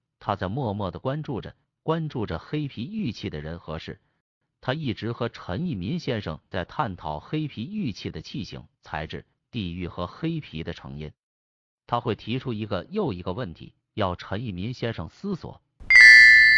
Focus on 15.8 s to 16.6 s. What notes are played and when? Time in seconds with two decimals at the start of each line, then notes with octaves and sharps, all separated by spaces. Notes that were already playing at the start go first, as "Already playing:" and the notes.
15.90 C7
15.96 B6
16.01 A6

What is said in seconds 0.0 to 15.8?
他在默默的关注着，关注着黑皮玉器的人和事。他一直和陈一民先生在探讨黑皮玉器的器型、材质、地域和黑皮的成因。他会提出一个又一个问题，要陈一民先生思索，